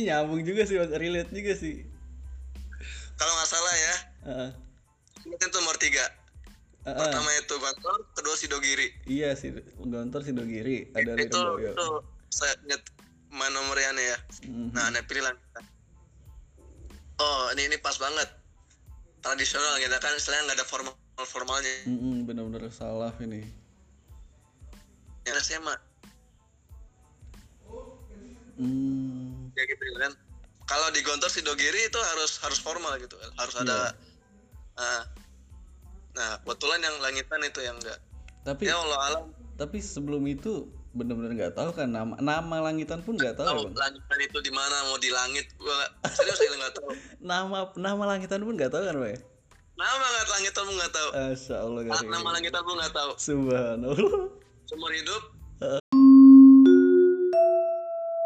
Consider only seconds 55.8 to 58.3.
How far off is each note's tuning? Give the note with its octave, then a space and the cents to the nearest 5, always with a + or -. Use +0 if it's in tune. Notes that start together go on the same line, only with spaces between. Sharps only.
C4 +45
F#4 -40
E5 +25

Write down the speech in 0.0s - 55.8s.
nyambung juga sih, Mas. relate juga sih. kalau nggak salah ya Heeh. ini itu nomor tiga. Heeh. pertama itu Gontor kedua Sidogiri Iya sih, Gontor Sidogiri, ada itu Ridho itu saya ingat mana nomornya ya. Mhm. nah ane pilih langitan oh ini ini pas banget. Tradisional gitu kan istilahnya nggak ada formal formalnya. Mm-mm, bener-bener salah ini. yang SMA Hmm. ya gitu kan. Kalau di Gontor Sidogiri itu harus harus formal gitu kan. Harus ada nah, nah kebetulan yang langitan itu yang enggak Tapi ya Allah alam tapi sebelum itu bener-bener nggak tahu kan nama nama langitan pun nggak tahu ya, tahu bang. langitan itu di mana mau di langit gua serius saya nggak tahu Nama nama langitan pun nggak tahu kan bang? nama nggak langitan pun nggak tahu Asya Allah Ah, gak nama langitan pun nggak tahu Subhanallah. seumur hidup Heeh.